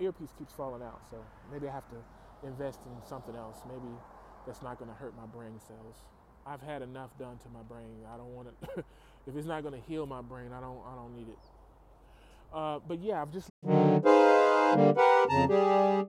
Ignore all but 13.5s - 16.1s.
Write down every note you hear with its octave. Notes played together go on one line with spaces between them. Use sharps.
D3 D#3 F#3
D#4 G#4 B4 C5 F5
D3 G3 A#3
G4 A#4 B4 F#5
F2 C#3 A5 A#5
G3 G4 G#4